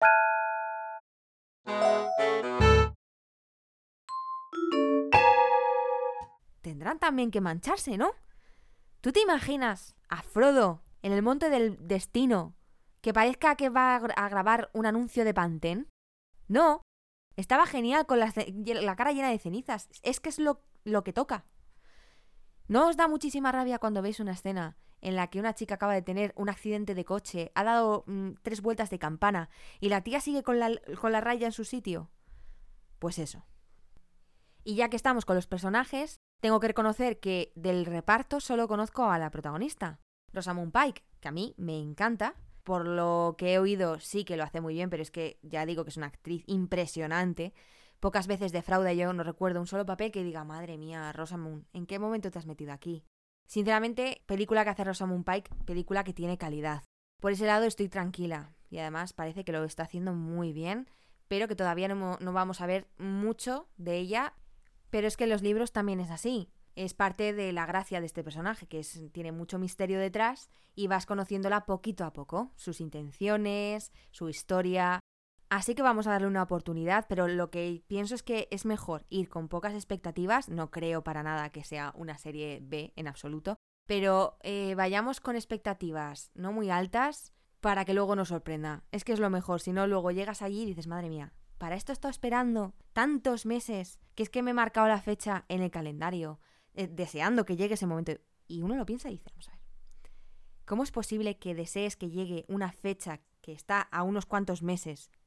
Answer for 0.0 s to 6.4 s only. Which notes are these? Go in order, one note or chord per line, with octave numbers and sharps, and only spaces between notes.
E5 A5 F6 F#6 G#6 D#7
B2 G#3
E5 F#5
C#3 A3
B2
D2 G#2 B2 A4
C6
E4 F4
C#4 A4 D5
B4 C5 G#5 A#5 D6 E7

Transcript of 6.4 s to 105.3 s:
tendrán también que mancharse, ¿no? ¿Tú te imaginas a Frodo en el monte del destino que parezca que va a grabar un anuncio de Pantene? No, estaba genial con la, cara llena de cenizas. Es que es lo que toca. ¿No os da muchísima rabia cuando veis una escena en la que una chica acaba de tener un accidente de coche, ha dado mm, tres vueltas de campana y la tía sigue con la, con la raya en su sitio? Pues eso. Y ya que estamos con los personajes, tengo que reconocer que del reparto solo conozco a la protagonista, Rosamund Pike, que a mí me encanta, por lo que he oído, sí que lo hace muy bien, pero es que ya digo que es una actriz impresionante. Pocas veces defrauda yo, no recuerdo un solo papel que diga, madre mía, Rosamund, ¿en qué momento te has metido aquí? Sinceramente, película que hace Rosamund Pike, película que tiene calidad. Por ese lado estoy tranquila y además parece que lo está haciendo muy bien, pero que todavía no, no vamos a ver mucho de ella. Pero es que en los libros también es así es parte de la gracia de este personaje, que es, tiene mucho misterio detrás y vas conociéndola poquito a poco, sus intenciones, su historia. Así que vamos a darle una oportunidad, pero lo que pienso es que es mejor ir con pocas expectativas, no creo para nada que sea una serie B en absoluto, pero eh, vayamos con expectativas no muy altas para que luego nos sorprenda. Es que es lo mejor, si no luego llegas allí y dices, madre mía, para esto he estado esperando tantos meses, que es que me he marcado la fecha en el calendario, eh, deseando que llegue ese momento. Y uno lo piensa y dice, vamos a ver, ¿cómo es posible que desees que llegue una fecha que está a unos cuantos meses